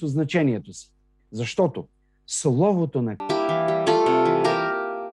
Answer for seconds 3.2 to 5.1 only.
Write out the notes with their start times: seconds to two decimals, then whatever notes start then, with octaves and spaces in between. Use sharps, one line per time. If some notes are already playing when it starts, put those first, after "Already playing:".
Already playing: G3 D4
3.29 A#3 E4 G4
3.49 E3
3.68 G3
3.86 A3 F4 A4
4.06 C3
4.25 E3
4.44 A#3 G4 A#4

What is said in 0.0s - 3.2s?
от значението си. Защото Словото на